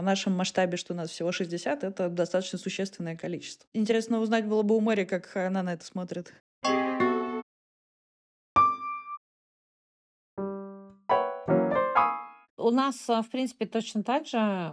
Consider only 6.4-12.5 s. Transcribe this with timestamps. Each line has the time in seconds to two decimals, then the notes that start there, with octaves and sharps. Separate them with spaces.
6.65 C4 G4 G#4 D#5 G5 C#6
7.00 B3 F#4 A4
8.56 D6
10.38 G3
11.09 B4 C#5 E5 F#5 G5 B5
11.48 E3 F#3 A#3 C#4
11.71 C5 D5
11.95 F5 G#5 B5 C#6 D#6 E6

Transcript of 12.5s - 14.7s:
У нас, а, в принципе, точно так же.